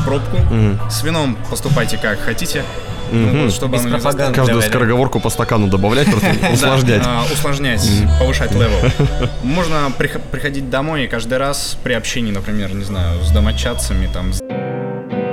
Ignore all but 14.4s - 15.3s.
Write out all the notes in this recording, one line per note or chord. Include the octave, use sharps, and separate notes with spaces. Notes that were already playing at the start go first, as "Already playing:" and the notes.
Already playing: C4
C3 D#3 G3 B3
C3 D#3 G3 B3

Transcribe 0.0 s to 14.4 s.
пробку, с вином поступайте как хотите, Ну, вот, чтобы Без пропаганды. Каждую скороговорку по стакану добавлять, просто усложнять. а, усложнять, повышать level. Можно прих- приходить домой и каждый раз при общении, например, не знаю, с домочадцами, там, с